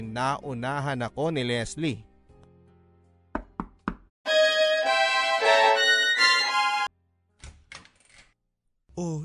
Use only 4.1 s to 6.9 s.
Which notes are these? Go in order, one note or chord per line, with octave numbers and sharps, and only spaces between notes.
D#5 G#6
E5 G5 C6
A4 C#5 E5 G5 A5 A#5
F#6 A#6
C6 F6 A6 B6 C7
G#5 C6 F6